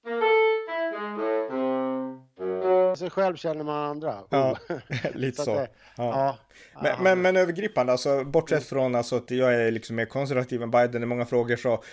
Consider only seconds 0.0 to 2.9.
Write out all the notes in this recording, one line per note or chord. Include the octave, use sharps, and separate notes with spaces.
A#3
A4
E4
G#3
A2
C3
F#2
F#3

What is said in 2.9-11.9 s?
sig själv känner man andra. Ja, lite så. så. Det, ja. Men, men, men, övergripande, alltså, bortsett mm. från alltså, att jag är liksom mer konservativ än Biden i många frågor så,